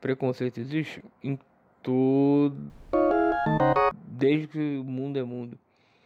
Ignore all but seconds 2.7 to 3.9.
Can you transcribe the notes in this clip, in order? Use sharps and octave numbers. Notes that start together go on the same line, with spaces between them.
D#4 F4 C#5
E4 G#4 F5
F5 G#5
D#3 A3 A5
C#3 D#4 C5 F#5 G5 A#5
G#4 C#5 F#5 A#5 C#6 D#6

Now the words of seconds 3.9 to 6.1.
desde que o mundo é mundo.